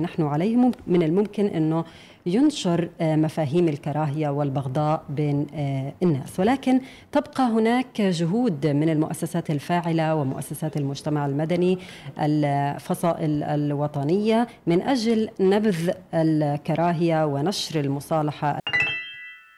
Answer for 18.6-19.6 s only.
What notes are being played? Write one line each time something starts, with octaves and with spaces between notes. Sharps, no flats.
F7
B6
E7
G7